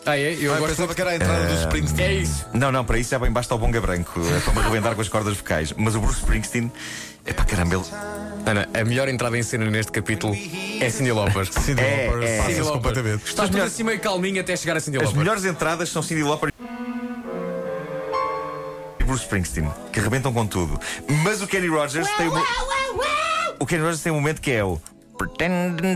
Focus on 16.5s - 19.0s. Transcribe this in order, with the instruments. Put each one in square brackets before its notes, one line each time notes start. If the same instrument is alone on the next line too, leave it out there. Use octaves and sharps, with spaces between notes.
[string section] A#3 B3
[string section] F#2 F3 [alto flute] C5
[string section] D3 D#3
[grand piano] A5 C6 C#6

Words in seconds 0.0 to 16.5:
Ah, é? Eu Ah, gosto. pensava que era a entrada do Springsteen. É isso. Não, não, para isso já bem basta o bonga branco, é para me arrebentar com as cordas vocais. Mas o Bruce Springsteen, é para caramba, ele. Ana, a melhor entrada em cena neste capítulo é Cindy Lauper. Cindy É, Lauper, é. passa-se Cindy completamente. Está tudo assim meio calminho até chegar a Cindy As Lauper. melhores entradas são Cyndi Lauper